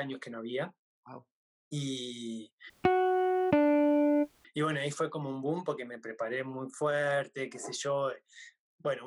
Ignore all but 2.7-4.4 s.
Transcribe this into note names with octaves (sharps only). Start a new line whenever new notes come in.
F#4
D4